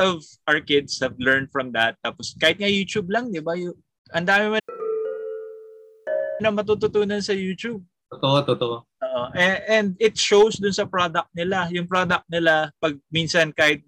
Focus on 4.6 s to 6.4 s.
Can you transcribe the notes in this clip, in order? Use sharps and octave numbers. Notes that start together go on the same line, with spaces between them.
A#4
A4
C5
C#5 D#5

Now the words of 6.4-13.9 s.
na matututunan sa YouTube. Totoo, totoo. Oo. and, and it shows dun sa product nila. Yung product nila, pag minsan kahit